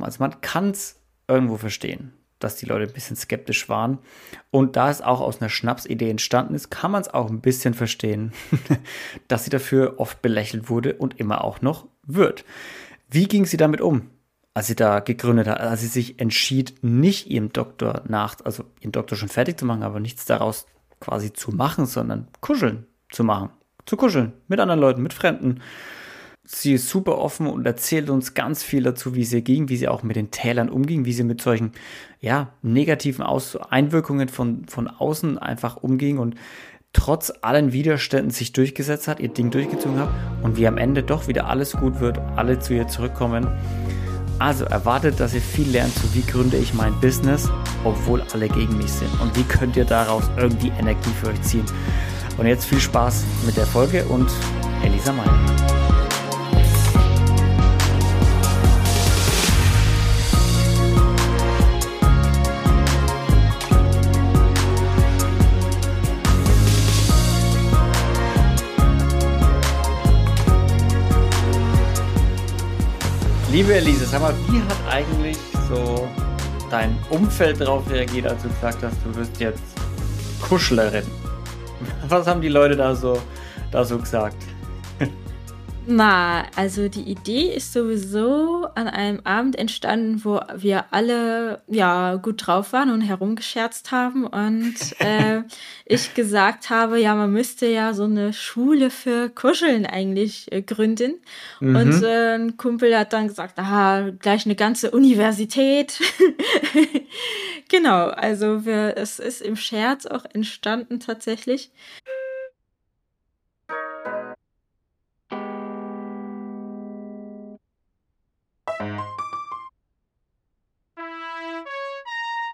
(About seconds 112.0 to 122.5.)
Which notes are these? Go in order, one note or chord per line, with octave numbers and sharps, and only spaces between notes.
C5
D#4 A#4 C#5
B2 G#3 B4
G#3 B3 G4
E5
G#2
C6
D6
D6
C6
E4
C#5
A#5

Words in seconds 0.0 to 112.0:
Also man kann es irgendwo verstehen dass die Leute ein bisschen skeptisch waren. Und da es auch aus einer Schnapsidee entstanden ist, kann man es auch ein bisschen verstehen, dass sie dafür oft belächelt wurde und immer auch noch wird. Wie ging sie damit um, als sie da gegründet hat, als sie sich entschied, nicht ihrem Doktor nach, also ihren Doktor schon fertig zu machen, aber nichts daraus quasi zu machen, sondern kuscheln zu machen, zu kuscheln mit anderen Leuten, mit Fremden sie ist super offen und erzählt uns ganz viel dazu, wie ihr ging, wie sie auch mit den Tälern umging, wie sie mit solchen, ja, negativen Aus Einwirkungen von, von außen einfach umging und trotz allen Widerständen sich durchgesetzt hat, ihr Ding durchgezogen hat und wie am Ende doch wieder alles gut wird, alle zu ihr zurückkommen. Also erwartet, dass ihr viel lernt zu wie gründe ich mein Business, obwohl alle gegen mich sind und wie könnt ihr daraus irgendwie Energie für euch ziehen. Und jetzt viel Spaß mit der Folge und Elisa Meyer. Liebe Elise, sag mal, wie hat eigentlich so dein Umfeld darauf reagiert, als du gesagt hast, du wirst jetzt Kuschlerin? Was haben die Leute da so, da so gesagt? Na, also die Idee ist sowieso an einem Abend entstanden, wo wir alle ja gut drauf waren und herumgescherzt haben und äh, ich gesagt habe, ja, man müsste ja so eine Schule für Kuscheln eigentlich äh, gründen. Mhm. Und äh, ein Kumpel hat dann gesagt, ah, gleich eine ganze Universität. genau, also wir, es ist im Scherz auch entstanden tatsächlich.